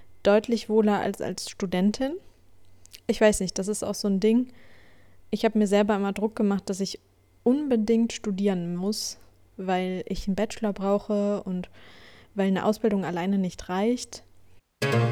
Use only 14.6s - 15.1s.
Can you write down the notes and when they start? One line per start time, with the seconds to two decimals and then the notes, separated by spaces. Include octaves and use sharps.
14.82 C#3 C#4
14.92 A#2 A#3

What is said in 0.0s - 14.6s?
deutlich wohler als als Studentin. Ich weiß nicht, das ist auch so ein Ding. Ich habe mir selber immer Druck gemacht, dass ich unbedingt studieren muss, weil ich einen Bachelor brauche und weil eine Ausbildung alleine nicht reicht